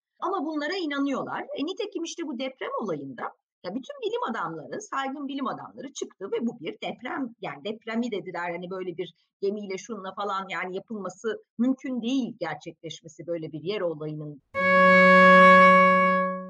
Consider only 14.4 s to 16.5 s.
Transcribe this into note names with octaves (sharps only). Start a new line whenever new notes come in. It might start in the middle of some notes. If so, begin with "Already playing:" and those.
F#3 C#5